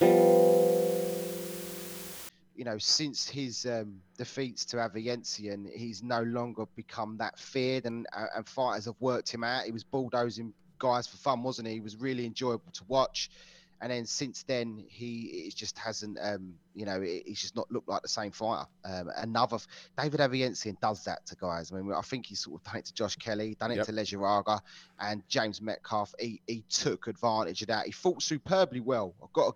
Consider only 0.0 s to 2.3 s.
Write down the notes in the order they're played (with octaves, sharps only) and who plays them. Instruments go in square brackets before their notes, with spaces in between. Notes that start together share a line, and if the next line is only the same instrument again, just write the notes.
[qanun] F3 G3 B3